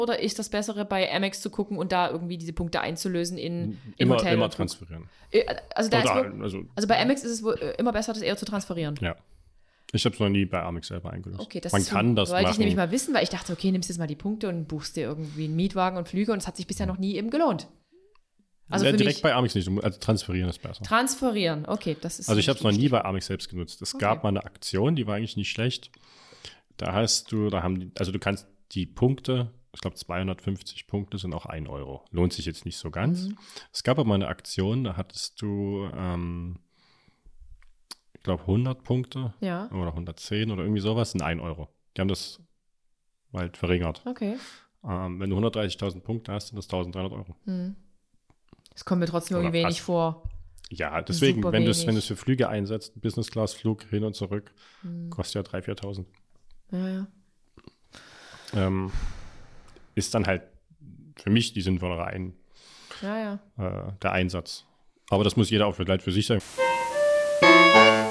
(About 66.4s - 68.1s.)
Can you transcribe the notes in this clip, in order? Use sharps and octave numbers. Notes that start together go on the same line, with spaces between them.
C5 A#5
D5
F3 E4 C#5
A2 A3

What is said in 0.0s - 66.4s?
Oder ist das Bessere, bei Amex zu gucken und da irgendwie diese Punkte einzulösen in, in Immer, Hotel? immer transferieren. Äh, Also, da Oder, wohl, also, also bei Amex ist es wohl äh, immer besser, das eher zu transferieren. ja. Ich habe es noch nie bei Amex selber eingelöst. Okay, das Man ist kann so, das wollte machen. ich nämlich mal wissen, weil ich dachte, okay, nimmst jetzt mal die Punkte und buchst dir irgendwie einen Mietwagen und Flüge und es hat sich bisher noch nie eben gelohnt. Also direkt bei Amex nicht, also transferieren ist besser. transferieren, okay, das ist Also ich habe es noch nie bei Amex selbst genutzt. Es gab mal eine Aktion, die war eigentlich nicht schlecht. Da hast du, da haben die, also du kannst die Punkte, ich glaube 250 Punkte sind auch ein Euro. Lohnt sich jetzt nicht so ganz. Mhm. Es gab aber mal eine Aktion, da hattest du, ähm, ich glaube 100 Punkte Ja, oder 110 oder irgendwie sowas in ein Euro. Die haben das halt verringert. okay. Ähm, wenn du 130.000 Punkte hast, sind das 1.300 Euro. Es kommt mir trotzdem Oder irgendwie wenig vor. Ja, deswegen, Super wenn du es wenn du's für Flüge einsetzt, Business Class Flug hin und zurück, Mhm. kostet ja 3.000, 4.000. Ja, ja. ähm, ist dann halt für mich die sinnvollere ein, Ja, ja. äh, der Einsatz. Aber das muss jeder auch vielleicht für sich sagen.